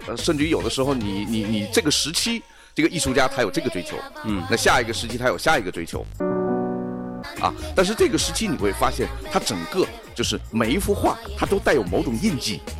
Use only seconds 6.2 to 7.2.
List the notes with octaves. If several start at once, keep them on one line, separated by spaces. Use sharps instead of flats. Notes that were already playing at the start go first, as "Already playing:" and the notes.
Already playing: F#3 D4
B2
B3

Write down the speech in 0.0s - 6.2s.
甚至于有的时候你，你你这个时期。这个艺术家他有这个追求，嗯。那下一个时期他有下一个追求